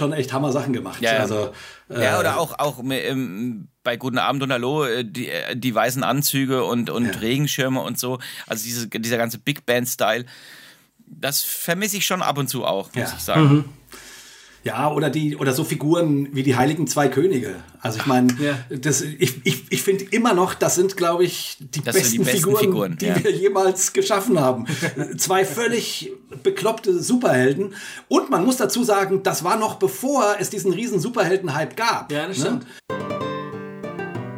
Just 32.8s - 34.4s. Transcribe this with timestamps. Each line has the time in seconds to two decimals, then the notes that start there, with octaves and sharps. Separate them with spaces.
32.89 D3 G3 C5
33.00 D5
33.10 D5
33.21 D3 G3 C5
33.52 D3 G3
33.83 D3 F3 D5
33.99 G4
34.15 B2 F4
34.18 G3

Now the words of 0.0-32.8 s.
schon echt Hammer-Sachen gemacht. Ja, ja. Also, Ja, oder auch, auch ähm, bei Guten Abend und Hallo, äh, die, äh, die weißen Anzüge und, und Ja. Regenschirme und so. Also diese, dieser ganze Big Band-Style. Das vermisse ich schon ab und zu auch, muss Ja. ich sagen. Ja, oder die, oder so Figuren wie die Heiligen Zwei Könige. Also ich meine, Ja. das, ich, ich, ich finde immer noch, das sind, glaube ich, die, besten, die besten Figuren, Figuren, die ja. wir jemals geschaffen haben. Zwei völlig bekloppte Superhelden. Und man muss dazu sagen, das war noch bevor es diesen riesen Superhelden-Hype gab. Ja, das ne? stimmt.